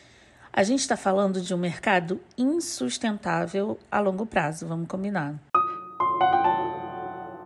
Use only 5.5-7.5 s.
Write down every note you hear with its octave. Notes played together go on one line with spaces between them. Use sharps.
D#6
C6
F#5
G5
A5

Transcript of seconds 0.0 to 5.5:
A gente está falando de um mercado insustentável a longo prazo, vamos combinar.